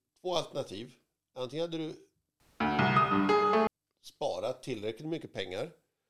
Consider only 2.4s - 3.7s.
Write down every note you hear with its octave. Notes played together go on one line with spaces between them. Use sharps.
D2
C2
D#6
G2
G#4
A3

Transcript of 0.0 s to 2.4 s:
två alternativ. Antingen hade du